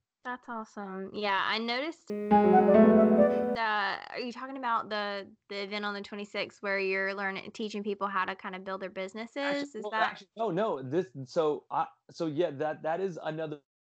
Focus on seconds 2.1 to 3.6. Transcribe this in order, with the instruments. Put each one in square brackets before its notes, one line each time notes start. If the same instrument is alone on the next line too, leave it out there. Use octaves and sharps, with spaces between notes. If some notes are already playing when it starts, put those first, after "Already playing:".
Already playing: [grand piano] G#3
[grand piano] G#3 [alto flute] G#5
[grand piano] F#3
[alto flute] F#5
[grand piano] G#3
[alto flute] D5
[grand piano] A3 [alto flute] E5
[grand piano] B3
A3
[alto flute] E5
[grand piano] B3 [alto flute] D5